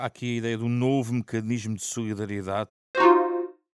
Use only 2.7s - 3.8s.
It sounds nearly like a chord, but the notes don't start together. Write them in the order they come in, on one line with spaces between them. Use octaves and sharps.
C5 F#4 D#4 F4